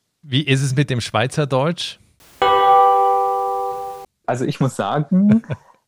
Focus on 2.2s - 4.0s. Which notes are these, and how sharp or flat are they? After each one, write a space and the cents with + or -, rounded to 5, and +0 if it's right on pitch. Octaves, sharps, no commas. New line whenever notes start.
G4 +0 B4 +0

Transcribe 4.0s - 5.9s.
Also ich muss sagen,